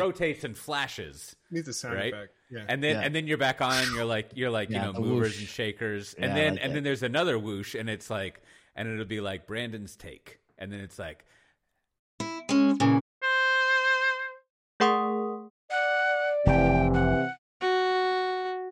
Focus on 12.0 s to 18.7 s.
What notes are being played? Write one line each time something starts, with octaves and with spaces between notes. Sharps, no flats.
E4
G#3 C#4
A#2 C#3 E3
C5
A3 G#4 A#4 F#5 C6 D#6
D5 F#5
F1 C3 E3 G5
F#5
F#4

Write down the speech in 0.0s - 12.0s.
rotates and flashes. Needs a sound right? effect. Yeah. And then yeah. and then you're back on. You're like you're like yeah, you know movers whoosh. and shakers, and yeah, then like and then there's another whoosh, and it's like and it'll be like Brandon's take, and then it's like